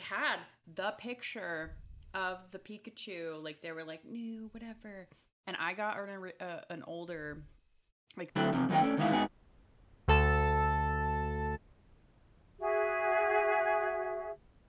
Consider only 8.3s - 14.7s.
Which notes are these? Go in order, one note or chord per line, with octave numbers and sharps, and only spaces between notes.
D3 F#3 A3 C4 E4
E2 C3 F3
F#2 D#3 A#3 D#4 F4 G5
A3 C#4 D4
D2 D#3 G#3 A#3 E4 F5
G#2 B3 D#4 F#4 G#4
D2 A4 A5
F#4 G#4 E5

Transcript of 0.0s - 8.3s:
had the picture of the Pikachu. Like, they were like new, whatever, and I got an, uh, an older. Like,